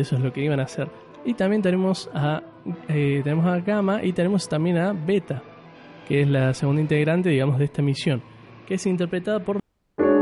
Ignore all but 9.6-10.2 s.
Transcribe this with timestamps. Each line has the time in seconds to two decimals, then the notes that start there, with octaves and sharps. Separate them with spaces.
9.98 G#3 D4 F#4 C#5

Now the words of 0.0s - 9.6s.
eso es lo que iban a hacer. Y también tenemos a, eh, tenemos a Gamma y tenemos también a Beta, que es la segunda integrante, digamos, de esta misión, que es interpretada por